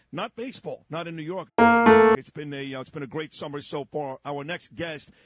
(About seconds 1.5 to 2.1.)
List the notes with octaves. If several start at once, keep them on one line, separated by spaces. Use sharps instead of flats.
A#3
A3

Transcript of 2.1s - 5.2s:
It's been a uh, it's been a great summer so far. Our next guest